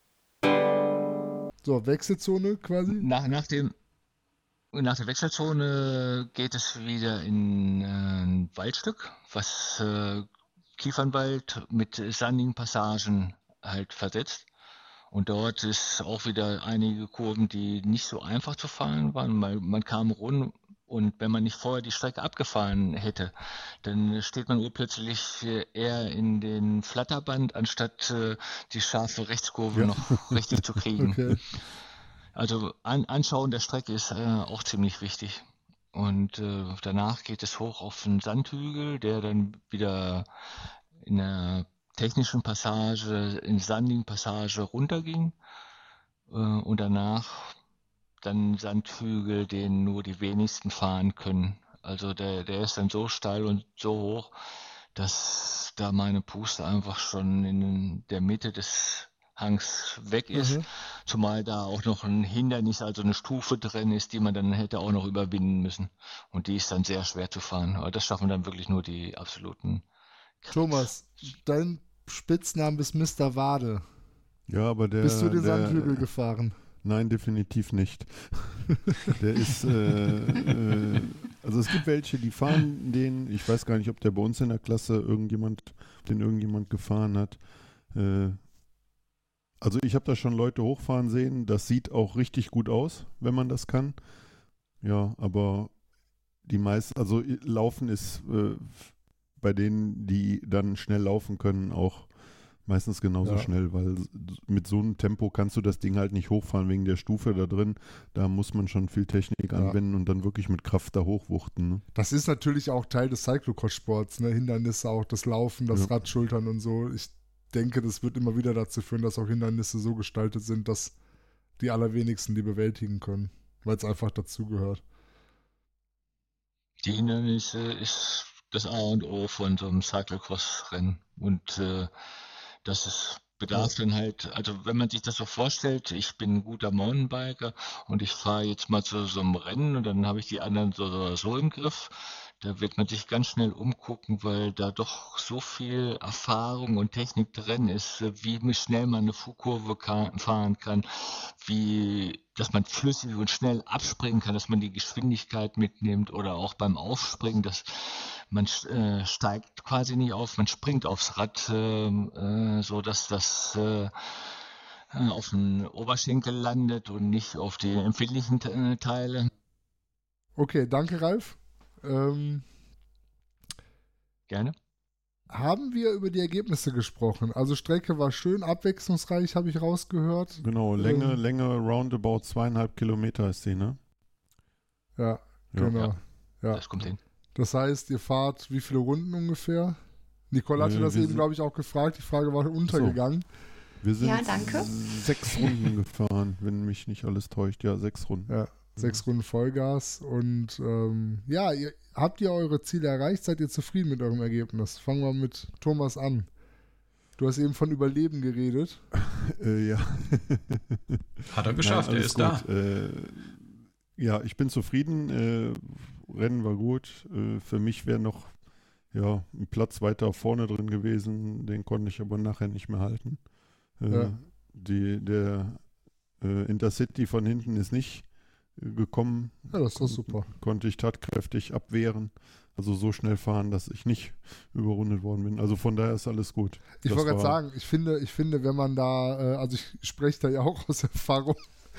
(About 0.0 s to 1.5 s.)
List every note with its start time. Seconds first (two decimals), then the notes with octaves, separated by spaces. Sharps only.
0.43 D3 G3 G#3 B3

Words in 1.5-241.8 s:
So, Wechselzone quasi. Nach, nach, dem, nach der Wechselzone geht es wieder in äh, ein Waldstück, was äh, Kiefernwald mit sandigen Passagen halt versetzt. Und dort ist auch wieder einige Kurven, die nicht so einfach zu fahren waren. weil man kam rund, und wenn man nicht vorher die Strecke abgefahren hätte, dann steht man urplötzlich eher in den Flatterband, anstatt äh, die scharfe Rechtskurve ja. noch richtig zu kriegen. Okay. Also an, Anschauen der Strecke ist äh, auch ziemlich wichtig. Und äh, danach geht es hoch auf den Sandhügel, der dann wieder in der technischen Passage, in sandigen Passage runterging. Äh, und danach dann Sandhügel, den nur die wenigsten fahren können, Also der, der ist dann so steil und so hoch, dass da meine Puste einfach schon in der Mitte des Hangs weg ist. Mhm. Zumal da auch noch ein Hindernis, also eine Stufe drin ist, die man dann hätte auch noch überwinden müssen. Und die ist dann sehr schwer zu fahren. Aber das schaffen dann wirklich nur die absoluten. Thomas, dein Spitzname ist Mr. Wade. Ja, aber der. Bist du den Sandhügel gefahren? Nein, definitiv nicht. der ist, äh, äh, also es gibt welche, die fahren den, ich weiß gar nicht, ob der bei uns in der Klasse irgendjemand, den irgendjemand gefahren hat. Äh, also ich habe da schon Leute hochfahren sehen, das sieht auch richtig gut aus, wenn man das kann. Ja, aber die meisten, also Laufen ist äh, bei denen, die dann schnell laufen können, auch meistens genauso ja. schnell, weil mit so einem Tempo kannst du das Ding halt nicht hochfahren wegen der Stufe da drin. Da muss man schon viel Technik ja. anwenden und dann wirklich mit Kraft da hochwuchten. Ne? Das ist natürlich auch Teil des Cyclocross-Sports, ne? Hindernisse auch, das Laufen, das ja. Radschultern und so. Ich denke, das wird immer wieder dazu führen, dass auch Hindernisse so gestaltet sind, dass die allerwenigsten die bewältigen können, weil es einfach dazugehört. Die Hindernisse ist das A und O von so einem Cyclocross-Rennen und äh, das ist bedarf dann halt, also wenn man sich das so vorstellt, ich bin ein guter Mountainbiker und ich fahre jetzt mal zu so einem Rennen und dann habe ich die anderen so, so im Griff da wird man sich ganz schnell umgucken, weil da doch so viel Erfahrung und Technik drin ist, wie schnell man eine Fuhrkurve fahren kann, wie, dass man flüssig und schnell abspringen kann, dass man die Geschwindigkeit mitnimmt oder auch beim Aufspringen, dass man äh, steigt quasi nicht auf, man springt aufs Rad, ähm, äh, so dass das äh, auf den Oberschenkel landet und nicht auf die empfindlichen äh, Teile. Okay, danke Ralf. Ähm, Gerne. Haben wir über die Ergebnisse gesprochen? Also Strecke war schön abwechslungsreich, habe ich rausgehört. Genau, Länge, ähm, Länge roundabout zweieinhalb Kilometer ist die, ne? Ja, ja. genau. Ja, ja. Das kommt hin. Das heißt, ihr fahrt wie viele Runden ungefähr? Nicole hatte äh, das eben, glaube ich, auch gefragt. Die Frage war untergegangen. So. Wir sind ja, danke. sechs Runden gefahren, wenn mich nicht alles täuscht. Ja, sechs Runden. Ja, Sechs Runden Vollgas und ähm, ja, ihr, habt ihr eure Ziele erreicht? Seid ihr zufrieden mit eurem Ergebnis? Fangen wir mit Thomas an. Du hast eben von Überleben geredet. äh, ja. Hat er geschafft, Nein, er ist gut. da. Äh, ja, ich bin zufrieden. Äh, Rennen war gut. Äh, für mich wäre noch ja, ein Platz weiter vorne drin gewesen. Den konnte ich aber nachher nicht mehr halten. Äh, ja. Die, der äh, Intercity von hinten ist nicht gekommen. Ja, das ist doch super. Konnte ich tatkräftig abwehren. Also so schnell fahren, dass ich nicht überrundet worden bin. Also von daher ist alles gut. Ich wollte gerade sagen, ich finde, ich finde, wenn man da, äh, also ich spreche da ja auch aus Erfahrung,